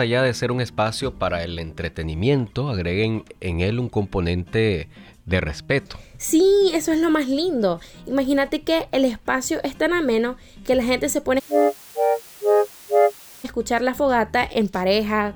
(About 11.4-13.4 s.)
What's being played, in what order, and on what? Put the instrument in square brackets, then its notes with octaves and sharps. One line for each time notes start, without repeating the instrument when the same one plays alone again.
[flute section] D4 G#4 D5 F5
A#4 D5 G5
G#4 C5 D#5
G#4 D5 F5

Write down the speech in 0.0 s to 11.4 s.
allá de ser un espacio para el entretenimiento, agreguen en él un componente de respeto. Sí, eso es lo más lindo. Imagínate que el espacio es tan ameno que la gente se pone